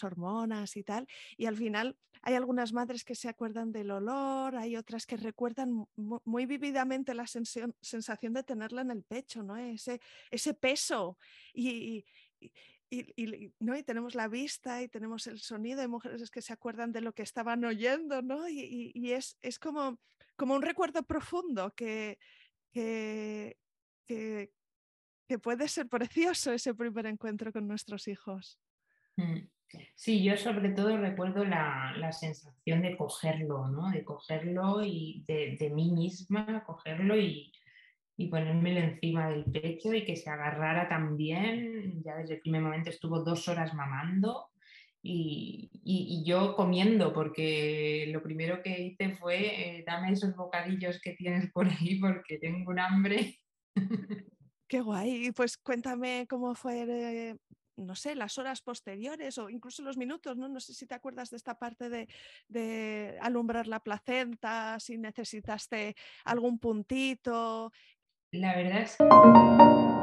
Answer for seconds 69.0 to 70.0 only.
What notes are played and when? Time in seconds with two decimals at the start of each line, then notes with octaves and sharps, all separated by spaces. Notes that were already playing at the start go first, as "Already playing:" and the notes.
Already playing: D4 D#5
69.11 C6
69.23 A#3
69.35 A#5
69.59 D4 A#5